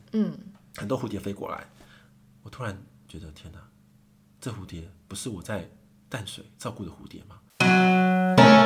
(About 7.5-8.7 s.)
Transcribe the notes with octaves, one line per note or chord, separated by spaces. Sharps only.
F#3
A3 C#4 A#4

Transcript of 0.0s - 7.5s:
嗯。很多蝴蝶飞过来，我突然觉得天哪，这蝴蝶不是我在淡水照顾的蝴蝶吗？